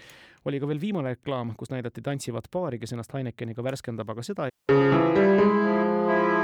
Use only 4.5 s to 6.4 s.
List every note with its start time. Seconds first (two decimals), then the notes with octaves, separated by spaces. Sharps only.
4.69 C#3 F3
4.92 E3
5.15 G3 E4
5.38 G#3
5.61 F3
6.07 E4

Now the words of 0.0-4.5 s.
oli ka veel viimane reklaam, kus näidati tantsivat paari, kes ennast Heinekeniga värskendab, aga seda